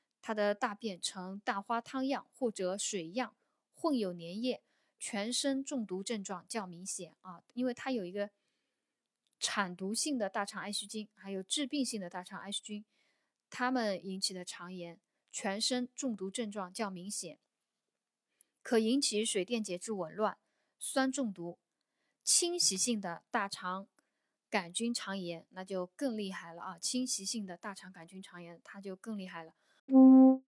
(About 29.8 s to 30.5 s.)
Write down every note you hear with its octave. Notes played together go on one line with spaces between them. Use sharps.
C4